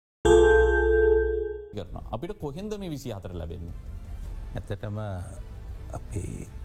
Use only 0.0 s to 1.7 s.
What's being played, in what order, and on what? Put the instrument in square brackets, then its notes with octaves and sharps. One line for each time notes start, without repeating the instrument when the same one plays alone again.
[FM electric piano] B1 F4 G#4 A4 G6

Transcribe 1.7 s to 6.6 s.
කරන. අපිට කොහෙන්ද මේ විසි හතර ලැබෙන්නේ. ඇත්තටම අපි